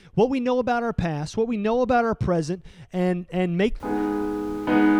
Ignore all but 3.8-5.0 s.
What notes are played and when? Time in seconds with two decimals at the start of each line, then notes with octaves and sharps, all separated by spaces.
3.83 G#3 B3 D#4 G#4
4.67 G#3 B3 D#4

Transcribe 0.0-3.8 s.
what we know about our past, what we know about our present, and, and make